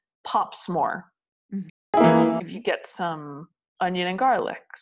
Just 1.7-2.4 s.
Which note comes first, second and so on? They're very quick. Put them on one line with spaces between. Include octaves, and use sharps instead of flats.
G#4 E4 A#3 E3